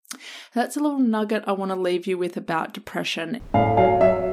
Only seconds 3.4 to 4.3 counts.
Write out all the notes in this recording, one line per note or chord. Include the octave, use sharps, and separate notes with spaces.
A2 F5
F#3 F5
F#3 E5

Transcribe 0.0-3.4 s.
That's a little nugget I want to leave you with about depression.